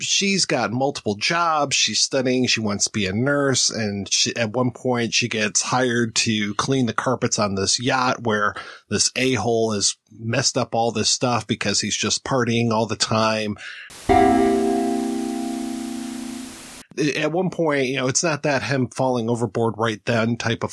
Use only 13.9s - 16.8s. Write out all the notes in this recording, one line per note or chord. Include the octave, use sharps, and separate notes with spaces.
A#3 C4 E4 G4 F5 F#5